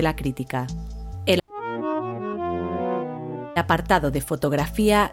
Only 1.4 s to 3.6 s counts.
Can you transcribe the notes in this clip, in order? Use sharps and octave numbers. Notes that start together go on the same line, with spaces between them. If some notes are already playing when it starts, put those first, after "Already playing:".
G#4
A#2 A#4
D#4 F#4
A#2 F#4
G#3 F#4
F2 F4
F#3
B3
D#3
B2
D4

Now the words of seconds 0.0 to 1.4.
la crítica. El